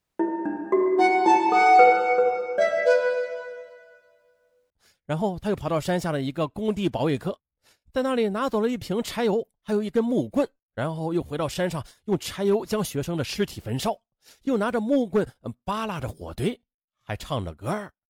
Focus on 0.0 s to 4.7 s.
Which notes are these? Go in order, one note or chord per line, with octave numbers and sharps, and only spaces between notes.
E4
D4
F#4
E4 F#5
E4 A5
A4 F#5
B4
B4
D5 E5
B4